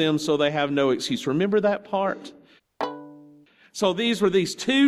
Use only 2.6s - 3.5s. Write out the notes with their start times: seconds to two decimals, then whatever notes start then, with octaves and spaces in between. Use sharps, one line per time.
2.81 D3 B4